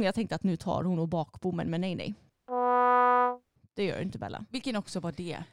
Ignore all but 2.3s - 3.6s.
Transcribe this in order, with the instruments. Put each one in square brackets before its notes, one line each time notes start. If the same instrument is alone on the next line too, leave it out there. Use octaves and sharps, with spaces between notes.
[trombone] B3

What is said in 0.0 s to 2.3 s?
Jag tänkte att nu tar hon nog bakbommen men nej nej.